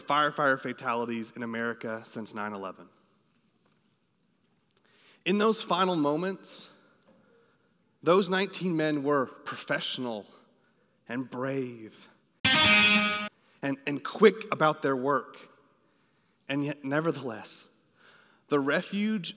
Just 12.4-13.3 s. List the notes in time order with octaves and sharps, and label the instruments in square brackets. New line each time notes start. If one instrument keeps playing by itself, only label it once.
[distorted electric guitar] C4
D#4
G#3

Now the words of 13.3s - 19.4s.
and, and quick about their work. And yet, nevertheless, the refuge